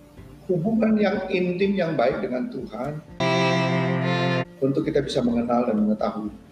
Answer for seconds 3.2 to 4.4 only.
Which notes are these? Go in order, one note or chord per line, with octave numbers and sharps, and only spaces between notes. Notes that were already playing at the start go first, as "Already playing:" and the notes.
Already playing: C3 F3 E4 G4
F4 A4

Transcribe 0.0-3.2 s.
hubungan yang intim yang baik dengan Tuhan